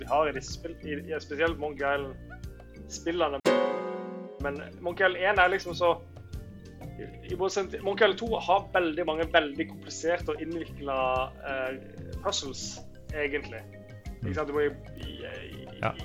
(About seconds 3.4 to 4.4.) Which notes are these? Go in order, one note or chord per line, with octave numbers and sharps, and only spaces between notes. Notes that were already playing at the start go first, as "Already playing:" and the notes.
F#3 G#3 B3 F#4 C5 C#5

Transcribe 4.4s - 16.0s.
Men Monkey Island 1 er liksom så i, Monkey Island 2 har veldig mange veldig kompliserte og innvikla eh, puzzles, egentlig. Ikke sant? Du, må, Ja.